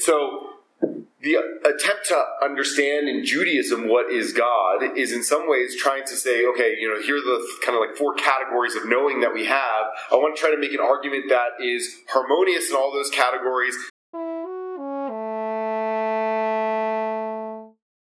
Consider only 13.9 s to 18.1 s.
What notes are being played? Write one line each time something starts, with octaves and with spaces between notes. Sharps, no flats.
E4
F#4
C#4
A3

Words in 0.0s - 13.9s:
So the attempt to understand in Judaism what is God is in some ways trying to say, okay, you know, here are the kind of like four categories of knowing that we have. I want to try to make an argument that is harmonious in all those categories,